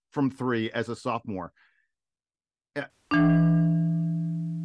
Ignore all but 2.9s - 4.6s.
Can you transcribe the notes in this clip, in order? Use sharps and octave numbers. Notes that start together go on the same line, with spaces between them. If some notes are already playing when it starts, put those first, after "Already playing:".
E3 D4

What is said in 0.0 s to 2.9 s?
from three as a sophomore. Uh,